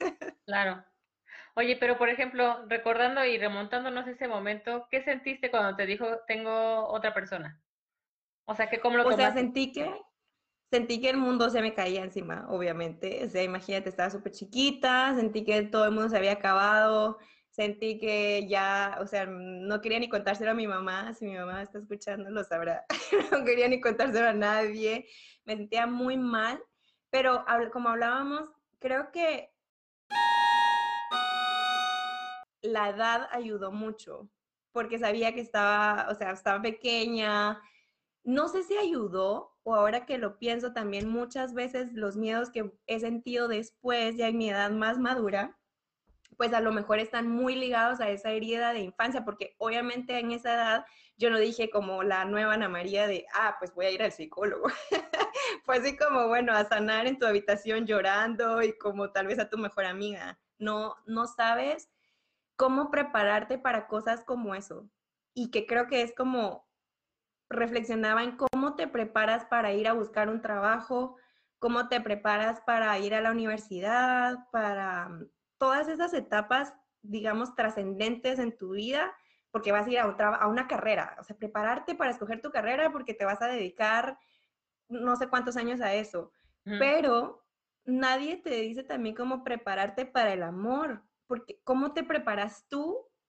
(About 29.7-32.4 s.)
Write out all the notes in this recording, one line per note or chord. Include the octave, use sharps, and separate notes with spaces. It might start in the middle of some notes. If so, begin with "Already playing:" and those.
G#5 A#5
F#5 D#6